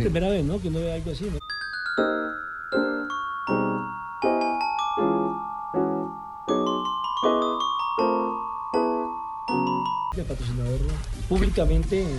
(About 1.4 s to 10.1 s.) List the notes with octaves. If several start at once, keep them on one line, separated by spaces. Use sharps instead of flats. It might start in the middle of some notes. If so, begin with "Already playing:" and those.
Already playing: D#6
G#6
G6
F#6
F6
A#3 D#4 G4 C5 D#5 E6
A#3 D4 G4 C5 F6
C#6
B2 G3 C4 D#4 G#4 A#5
B3 E4 G4 C5 D#5 G#5
G#5
A5
D6
E3 G#3 C#4 F4 G#4
E3 G#3 C#4 F#4
F#3 B3 D#4 G#4 C#5 D6
C6
C6
B5
C#6
B3 E4 G#4 B4 D#5 D6
D#6
C#6
A#5
A3 C4 F4 A#4 A5
B3 E4 G#4 B4 A5
C#3 F#3 B3 A#5
B5
B5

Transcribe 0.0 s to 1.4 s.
primera vez, ¿no? Que uno ve algo así, ¿no?